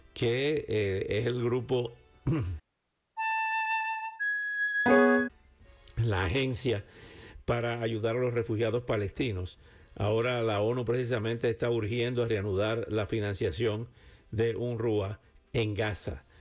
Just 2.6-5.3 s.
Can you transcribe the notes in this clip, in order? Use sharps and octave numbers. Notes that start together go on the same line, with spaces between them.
A5
G#6
B3 G#4 C#5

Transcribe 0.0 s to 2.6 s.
que eh, es el grupo,